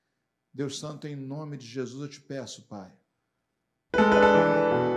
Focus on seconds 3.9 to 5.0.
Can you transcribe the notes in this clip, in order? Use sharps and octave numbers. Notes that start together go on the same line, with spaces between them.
B4
G#3 A4
B4
D4
A4
E3
E3
B2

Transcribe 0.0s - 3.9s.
Deus Santo, em nome de Jesus, eu te peço, Pai,